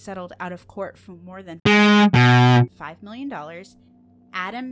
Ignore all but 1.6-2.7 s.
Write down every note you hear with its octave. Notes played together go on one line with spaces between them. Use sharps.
G#3
B2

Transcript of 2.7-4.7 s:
$5 million. Adam